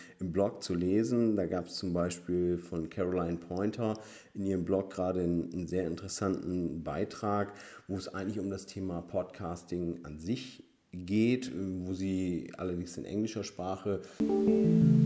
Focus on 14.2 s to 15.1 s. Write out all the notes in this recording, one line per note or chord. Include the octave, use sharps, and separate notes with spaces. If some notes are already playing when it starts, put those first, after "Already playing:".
Already playing: A3 D4
G4
A3
E3
C#3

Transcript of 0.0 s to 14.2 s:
im Blog zu lesen. Da gab es zum Beispiel von Caroline Pointer in ihrem Blog gerade einen, einen sehr interessanten Beitrag, wo es eigentlich um das Thema Podcasting an sich geht, wo sie allerdings in englischer Sprache